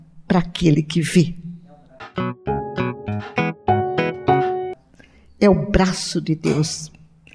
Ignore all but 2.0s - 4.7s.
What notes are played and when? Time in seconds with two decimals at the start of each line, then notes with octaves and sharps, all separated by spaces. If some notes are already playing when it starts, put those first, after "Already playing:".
Already playing: F#4
2.18 B2 F#3
2.47 C#2 G#4 G#5
2.78 B2 F#3
3.08 G#2
3.38 E3 G#3 B3
3.68 G#2 F#4 F#5
3.98 E3 G#3 B3
4.28 C#3 F#4 F#5